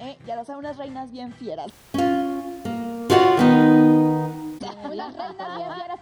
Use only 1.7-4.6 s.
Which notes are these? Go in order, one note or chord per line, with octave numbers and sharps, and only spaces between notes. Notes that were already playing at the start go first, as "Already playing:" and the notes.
C#4 F4
A#3
F4 F#4 C#5 D5 E5 F#5
D#3 B3 D#4